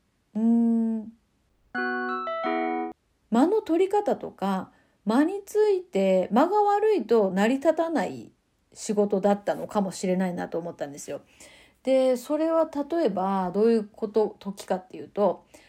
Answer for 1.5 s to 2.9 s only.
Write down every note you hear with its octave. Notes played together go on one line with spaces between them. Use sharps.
B3 F#4 F#6
E6
E5
B3 E4 G#4 F#5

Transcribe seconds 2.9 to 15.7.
間の取り方とか間について間が悪いと成り立たない仕事だったのかもしれないなと思ったんですよ。でそれは例えばどういうこと時かっていうと